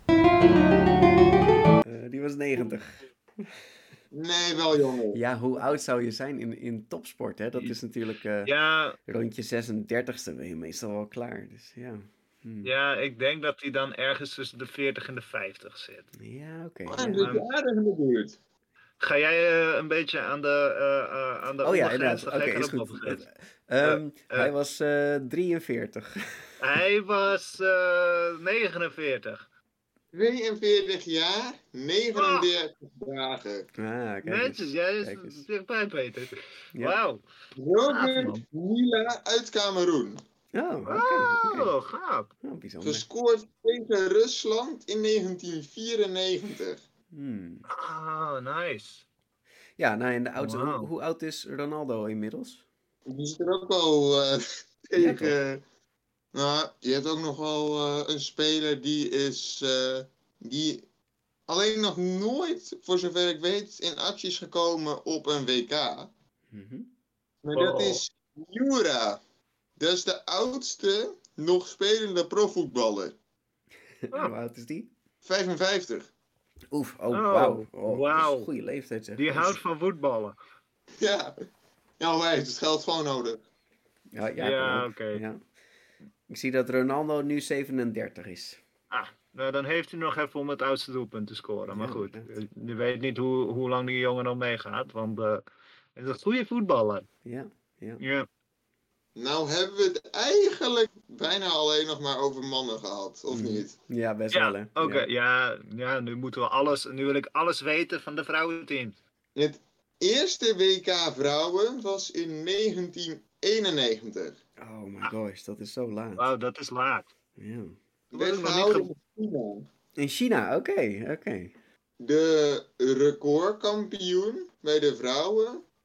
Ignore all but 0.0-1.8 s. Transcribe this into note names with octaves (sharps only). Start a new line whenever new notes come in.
E4
F4
D#2 D3 F#3 A3 E4
D#4
G4
F#4
F4
F#4
G4
G#4
A4
E3 A3 D5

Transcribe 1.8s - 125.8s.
Uh, die was 90. Nee, wel jongen. Ja, hoe oud zou je zijn in, in topsport? Hè? Dat is natuurlijk uh, ja. rond je 36e ben je meestal wel klaar. Dus, ja. Hm. ja, ik denk dat hij dan ergens tussen de 40 en de 50 zit. Ja, oké. Okay, ja. ja. aardig in de buurt. Ga jij uh, een beetje aan de, uh, uh, aan de Oh ja, inderdaad. Oké, okay, is goed. Um, hij was 43. Hij was 49. 42 jaar, 39 ah. dagen. Ah, Netjes, jij is dichtbij, Peter. Ja. Wauw. Robert Mila uit Cameroen. Oh, okay, okay. oh gaaf. Oh, bijzonder. Gescoord tegen Rusland in 1994. Hmm. Ah, nice. Ja, nou en de oudste, wow. hoe, hoe, oud is Ronaldo inmiddels? Die zit er ook al uh, tegen. nou, je hebt ook nog wel uh, een speler die is. Uh, die alleen nog nooit, voor zover ik weet, in actie is gekomen op een WK. Mm -hmm. Maar dat is Jura. Dat is de oudste nog spelende profvoetballer. Hoe oud is die? 55. Oef, oh, oh wauw. Oh, wow. Goede leeftijd zeg. Die houdt van voetballen. Ja. Ja, heeft het geld gewoon nodig. Ja, ja, Ja, oké. Ja. Ik zie dat Ronaldo nu 37 is. Ah, nou, dan heeft hij nog even om het oudste doelpunt te scoren. Maar Ja, goed, je weet niet hoe, hoe lang die jongen nog meegaat. Want eh hij is een goede voetballer. Ja, ja. Ja. Nou hebben we het eigenlijk bijna alleen nog maar over mannen gehad, of niet? Ja, best wel, hè. Oké. Ja. Ja. Ja, nu moeten we alles. Nu wil ik alles weten van de vrouwenteam. Het eerste WK vrouwen was in 1991. Oh my gosh, dat is zo laat. Wauw, dat is laat. Ja. Werd gehouden ge- in China. In China, oké, oké. De recordkampioen bij de vrouwen